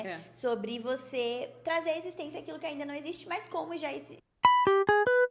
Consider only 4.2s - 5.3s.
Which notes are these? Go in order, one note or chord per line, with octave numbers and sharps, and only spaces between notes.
B5
G4
G#4
B4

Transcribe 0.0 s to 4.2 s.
É. Sobre você trazer à existência aquilo que ainda não existe, mas como, já,